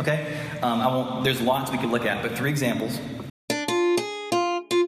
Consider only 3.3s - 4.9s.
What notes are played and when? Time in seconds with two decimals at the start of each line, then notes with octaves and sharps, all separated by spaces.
3.50 D4
3.68 F4
3.97 G#4
4.32 F4
4.71 F4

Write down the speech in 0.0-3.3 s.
Okay, um, I won't. There's lots we could look at, but three examples.